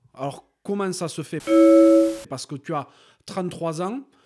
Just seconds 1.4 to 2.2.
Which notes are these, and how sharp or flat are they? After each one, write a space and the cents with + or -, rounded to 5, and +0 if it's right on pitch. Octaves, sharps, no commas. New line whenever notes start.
E4 -5 C#5 +5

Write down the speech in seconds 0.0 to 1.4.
Alors comment ça se fait?